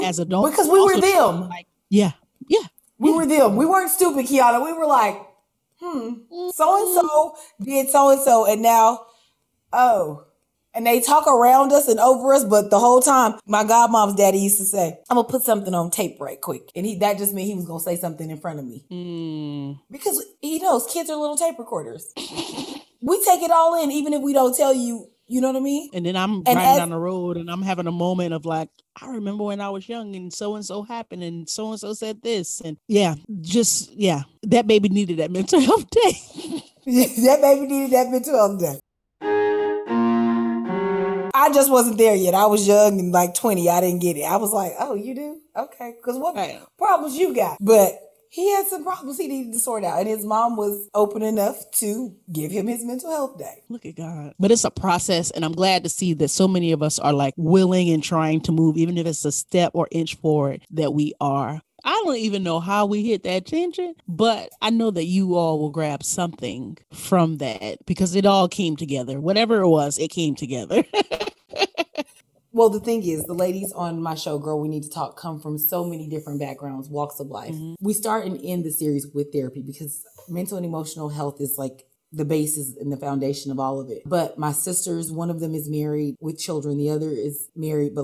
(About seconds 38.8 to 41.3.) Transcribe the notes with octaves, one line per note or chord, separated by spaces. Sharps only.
D#4 G#4
A#3 F4
F#3 G3